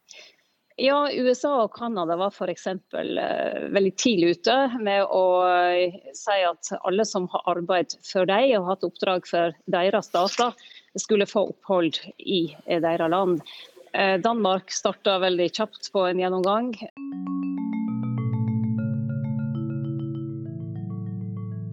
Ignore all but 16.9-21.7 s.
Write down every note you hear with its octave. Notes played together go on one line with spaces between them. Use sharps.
C#4
F#3
C#4
C#4
A3
A3
B2
B2
A2
A3
A3
A3
C#3
C#3
C#3
A3
C#3
E4
C#3
E4
E4
E4
A2
E3
A2
F#3
A2
F#3
A2
A2
E3